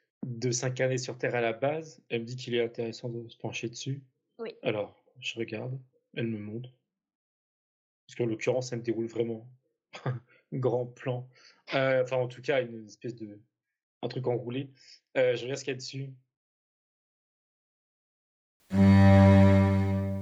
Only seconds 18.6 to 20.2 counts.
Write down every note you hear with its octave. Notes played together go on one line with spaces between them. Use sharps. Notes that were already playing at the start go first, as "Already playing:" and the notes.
G2 G3